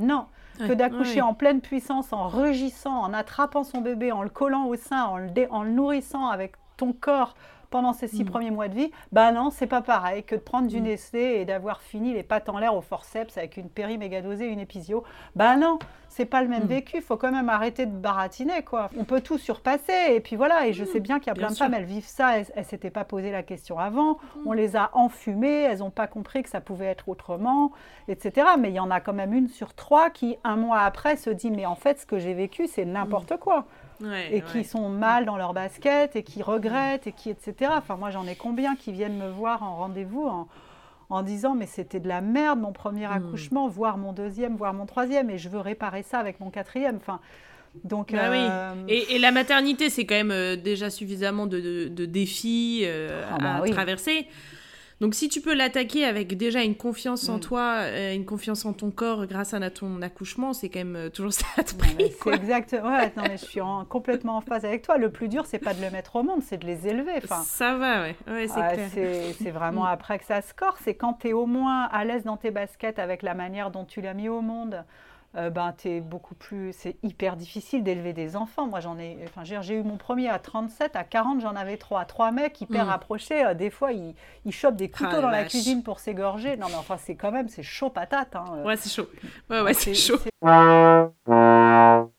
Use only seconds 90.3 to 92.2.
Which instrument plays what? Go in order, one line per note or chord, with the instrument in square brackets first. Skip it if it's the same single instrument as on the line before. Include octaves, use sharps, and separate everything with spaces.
[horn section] E3
A#2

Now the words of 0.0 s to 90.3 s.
Non que d'accoucher en pleine puissance, en rugissant, en attrapant son bébé, en le collant au sein, en le, en le nourrissant avec ton corps pendant ces six mm. premiers mois de vie, bah non, c'est pas pareil que de prendre du mm. Nestlé et d'avoir fini les pattes en l'air au forceps avec une péri méga dosée, une épisio. Bah non, c'est pas le même mm. vécu. Il faut quand même arrêter de baratiner, quoi. On peut tout surpasser. Et puis voilà. Et je sais bien qu'il y a plein de femmes, elles vivent ça. Elles, elles s'étaient pas posé la question avant. On les a enfumées. Elles n'ont pas compris que ça pouvait être autrement, etc. Mais il y en a quand même une sur trois qui, un mois après, se dit mais en fait, ce que j'ai vécu, c'est n'importe quoi et qui sont mal dans leur basket et qui regrettent et qui etc. Enfin moi j'en ai combien qui viennent me voir en rendez-vous en, en disant mais c'était de la merde mon premier hmm. accouchement, voire mon deuxième, voire mon troisième et je veux réparer ça avec mon quatrième. Enfin donc, bah euh, et, la maternité, c'est quand même euh, déjà suffisamment de, de, défis euh, ah bah à traverser. Donc si tu peux l'attaquer avec déjà une confiance en mm. toi, euh, une confiance en ton corps grâce à ton accouchement, c'est quand même euh, toujours ça de prix. C'est exact. Ouais, non, mais je suis complètement en phase avec toi. Le plus dur, c'est pas de le mettre au monde, c'est de les élever. Enfin, ça va, ouais. ouais c'est vraiment mm. après que ça se corse. C'est quand tu es au moins à l'aise dans tes baskets avec la manière dont tu l'as mis au monde. Euh, ben, es beaucoup plus, c'est hyper difficile d'élever des enfants. Moi, j'en ai, enfin, j'ai eu mon premier à 37, à 40, j'en avais trois. Trois mecs hyper mm. rapprochés. Euh, des fois, ils, ils chopent des couteaux ah, dans la cuisine pour s'égorger. Non, mais enfin, c'est quand même, c'est chaud patate. Hein. Ouais, c'est chaud. Ouais, ouais, c'est chaud.